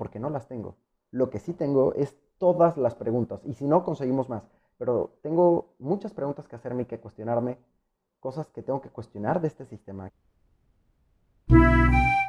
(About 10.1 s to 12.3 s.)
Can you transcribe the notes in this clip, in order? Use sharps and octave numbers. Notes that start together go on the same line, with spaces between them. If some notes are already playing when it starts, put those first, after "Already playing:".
B1 B2 D3 E4
G5